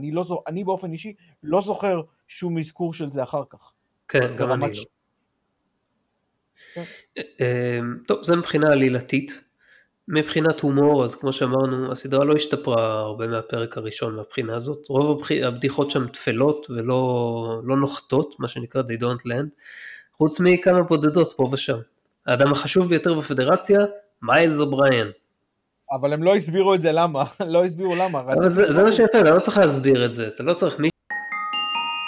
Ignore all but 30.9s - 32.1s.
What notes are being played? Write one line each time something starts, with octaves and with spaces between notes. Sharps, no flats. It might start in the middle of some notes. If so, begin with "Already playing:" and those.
G#5 A#6
D#6 C7
G#5 F7
A#5 D#7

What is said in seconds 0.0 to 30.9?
אני, לא, אני באופן אישי לא זוכר שום אזכור של זה אחר כך. כן, גם אני לא. כן. אמ, טוב, זה מבחינה עלילתית. מבחינת הומור, אז כמו שאמרנו, הסדרה לא השתפרה הרבה מהפרק הראשון מהבחינה הזאת. רוב הבדיחות שם טפלות ולא לא נוחתות, מה שנקרא they don't land, חוץ מכמה בודדות פה ושם. האדם החשוב ביותר בפדרציה, מיילס אובריין. אבל הם לא הסבירו את זה למה, לא הסבירו למה. אבל זה, זה מה שיפה, אתה לא צריך להסביר את זה, אתה לא צריך, מי,